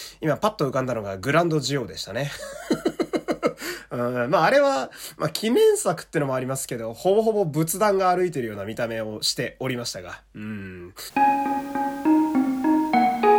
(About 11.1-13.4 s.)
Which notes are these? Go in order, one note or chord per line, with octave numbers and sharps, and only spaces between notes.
C#4 G#5
C#4
C#4
D#4
C4
D#4
A#3 F#5
G#4 G#5